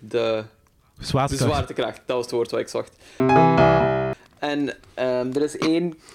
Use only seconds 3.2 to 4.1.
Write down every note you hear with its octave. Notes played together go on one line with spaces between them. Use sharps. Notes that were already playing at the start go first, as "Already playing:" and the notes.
Already playing: C3
G#5
E3
C2 G#5
C2